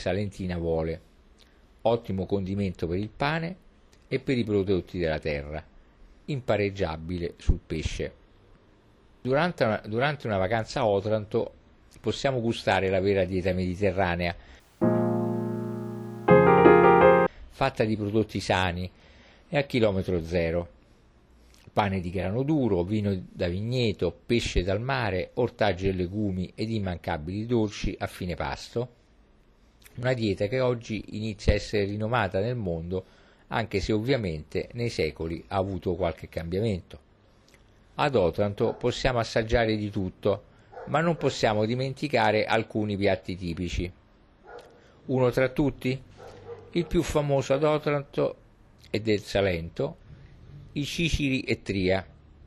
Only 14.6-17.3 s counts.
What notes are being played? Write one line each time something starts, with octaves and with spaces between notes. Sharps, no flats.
A#2 F3 G#3
F2 C#3 F3 G#4 C5
G4 A#4
A#4
F4 G#4
G4 A#4
G#4 C5